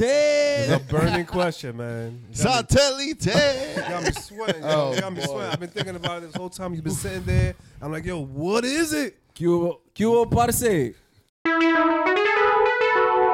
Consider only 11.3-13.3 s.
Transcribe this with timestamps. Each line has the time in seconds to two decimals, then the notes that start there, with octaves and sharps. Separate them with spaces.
11.45 E4
11.61 E4
11.75 D#4
11.90 E4
12.06 F#4
12.16 G#4
12.25 A4
12.36 B4
12.65 B4
12.81 A4
12.95 F#4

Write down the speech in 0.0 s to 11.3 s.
It's a burning question, man. You got me- Satellite. you got me sweating. Yo. Oh, You got me boy. sweating. I've been thinking about it this whole time. You've been sitting there. I'm like, yo, what is it? Cubo, Cubo, parce.